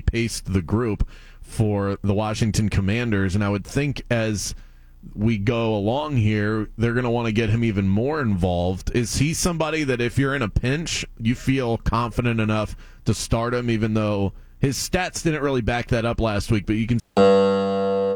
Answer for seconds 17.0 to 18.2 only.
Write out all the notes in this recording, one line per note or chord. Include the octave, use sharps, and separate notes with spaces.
G2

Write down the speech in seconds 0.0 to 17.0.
paced the group for the Washington Commanders, and I would think as we go along here, they're going to want to get him even more involved. Is he somebody that if you're in a pinch, you feel confident enough to start him, even though his stats didn't really back that up last week, but you can